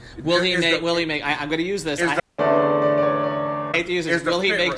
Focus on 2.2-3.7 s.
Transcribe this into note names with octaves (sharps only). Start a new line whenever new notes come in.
E2 D3 A3 C#4 D5
D5
D5
D5
C#5
D5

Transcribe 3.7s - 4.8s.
hate to use this will he make right?